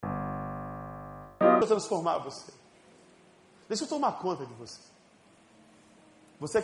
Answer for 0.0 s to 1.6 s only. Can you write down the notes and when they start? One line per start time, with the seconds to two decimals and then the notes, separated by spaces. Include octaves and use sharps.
0.03 G1
1.41 F#3 B3 E4 F4 G4 D#5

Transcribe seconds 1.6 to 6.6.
eu transformar você, deixa eu tomar conta de você. Você